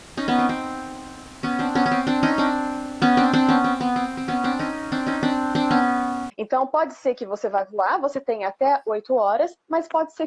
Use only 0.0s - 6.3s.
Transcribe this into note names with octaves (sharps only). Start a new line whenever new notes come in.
C#4 D#4
B3 C#4
C4
C4
B3 C#4
C4 D4
B3 C#4
C#4
C4
C4 D4
C#4 D#4
C4 D4
B3 C#4
C4 D4
C4 D4
B3 C#4
C4
B3
C4
C4
B3 C#4
C4 D4
C#4 D#4
C4 D4
C#4 D#4
C4 D4
C4 D4
B3 C#4